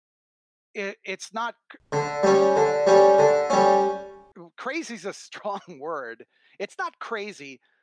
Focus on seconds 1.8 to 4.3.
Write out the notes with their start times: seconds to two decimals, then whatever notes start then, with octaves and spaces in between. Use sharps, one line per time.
1.92 D3
2.23 G3 C#4
2.56 D3
2.87 G3 C#4
3.19 D3
3.50 G3 C#4